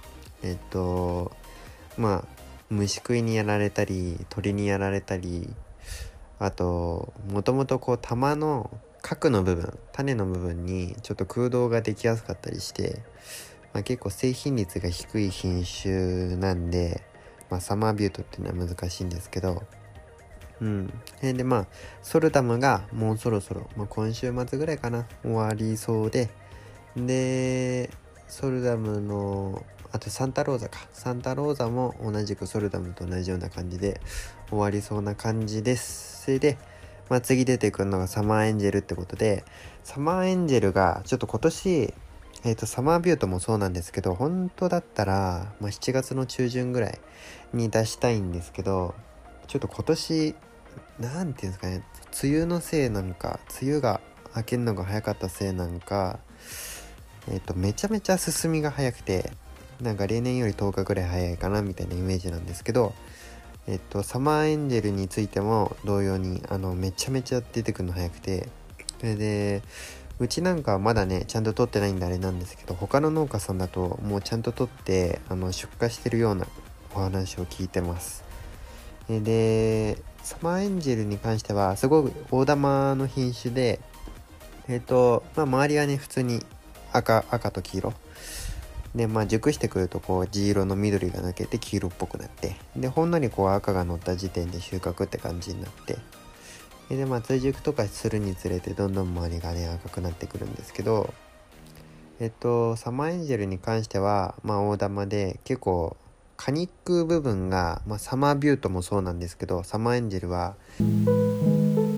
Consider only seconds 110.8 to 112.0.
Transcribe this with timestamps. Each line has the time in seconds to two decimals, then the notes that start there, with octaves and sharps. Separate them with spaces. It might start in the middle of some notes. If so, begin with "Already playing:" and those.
Already playing: A2 E3 G#3
111.07 B4
111.41 D#3 G#3
111.77 A4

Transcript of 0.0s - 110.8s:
えっと、まあ、虫食いにやられたり、鳥にやられたり、あと、もともとこう玉の核の部分、種の部分にちょっと空洞ができやすかったりして、まあ、結構製品率が低い品種なんで、まあ、サマービュートっていうのは難しいんですけど、うん。で、まあ、ソルダムがもうそろそろ、まあ、今週末ぐらいかな、終わりそうで、で、ソルダムの、あとサンタローザか。サンタローザも同じくソルダムと同じような感じで終わりそうな感じです。それで、まあ、次出てくるのがサマーエンジェルってことで、サマーエンジェルがちょっと今年、えっ、と、サマービュートもそうなんですけど、本当だったら、まあ、7月の中旬ぐらい に出したいんですけど、ちょっと今年、なんていうんですかね、梅雨のせいなんか、梅雨が明けるのが早かったせいなんか、えっ、と、めちゃめちゃ進みが早くて、なんか例年より10日ぐらい早いかなみたいなイメージなんですけど、えっ、と、サマーエンジェルについても同様に、あの、めちゃめちゃ出てくるの早くて、それで、うちなんかはまだね、ちゃんと取ってないんであれなんですけど、他の農家さんだともうちゃんと取って、あの、出荷してるようなお話を聞いてます。で、サマーエンジェルに関しては、すごく大玉の品種で、えっ、と、まあ、周りはね、普通に赤、赤と黄色。で、まあ、熟してくると、こう、地色の緑が抜けて黄色っぽくなって、で、ほんのりこう、赤が乗った時点で収穫って感じになって、で、まあ、追熟とかするにつれて、どんどん周りがね、赤くなってくるんですけど、えっと、サマーエンジェルに関しては、まあ、大玉で、結構、果肉部分が、まあ、サマービュートもそうなんですけど、サマーエンジェルは、